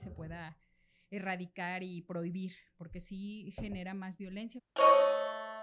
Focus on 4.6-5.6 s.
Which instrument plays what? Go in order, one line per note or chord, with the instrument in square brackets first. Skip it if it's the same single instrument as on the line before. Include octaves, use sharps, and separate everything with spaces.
[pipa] A3 C#5 D#5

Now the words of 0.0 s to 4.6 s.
se pueda erradicar y prohibir, porque sí genera más violencia